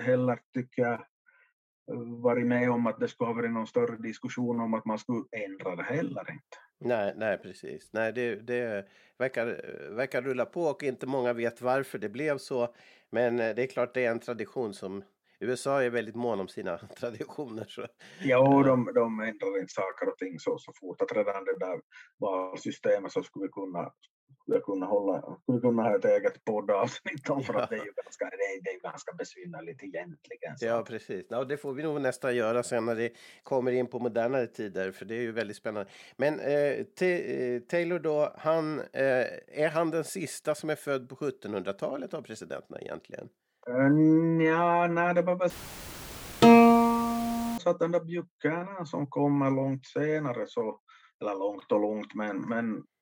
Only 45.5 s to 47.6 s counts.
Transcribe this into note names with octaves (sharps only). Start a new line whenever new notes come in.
A#3